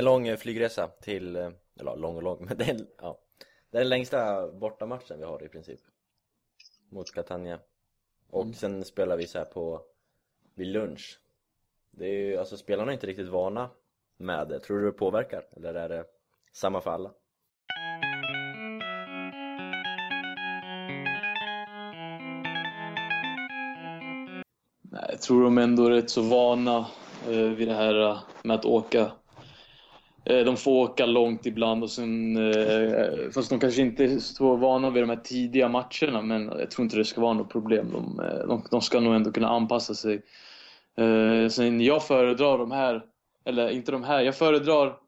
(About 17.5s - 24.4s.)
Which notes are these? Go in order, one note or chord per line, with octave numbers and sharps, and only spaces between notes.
F#5
E3 G#5
C#3 G#5
F#5
E5
C#3
F#5
A3
F#3 E5
C#4
C#4
F#3
F#5
F#3 G#5
A5
C#4 G#5
F#5
F#3 G#5
F#3
C#3
G#5
G#3
G#5
A5
G#3
G#5
G#3
E3
C4
E3 A5
G#5
A5
G#3
E3 A5
G#5
C4 A5
F#5
C4 G#5
E3
C4
F#3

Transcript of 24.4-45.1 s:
Nej, jag tror de ändå är rätt så vana eh, vid det här eh, med att åka. Eh, de får åka långt ibland och sen... Eh, fast de kanske inte är så vana vid de här tidiga matcherna men jag tror inte det ska vara något problem. De, eh, de, de ska nog ändå kunna anpassa sig. Eh, sen jag föredrar de här, eller inte de här, jag föredrar